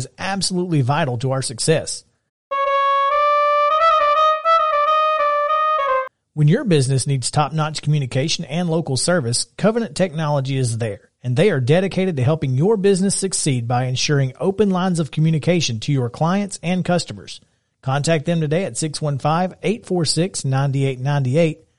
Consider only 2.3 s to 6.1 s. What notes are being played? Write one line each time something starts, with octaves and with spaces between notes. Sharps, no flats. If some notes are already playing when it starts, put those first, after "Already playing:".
C#5
C#5
D5
D#5
E5
D#5
D5
D#5
E5
D#5
D5
D#5
D5
D#5
C#5
C5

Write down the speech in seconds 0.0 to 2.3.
is absolutely vital to our success.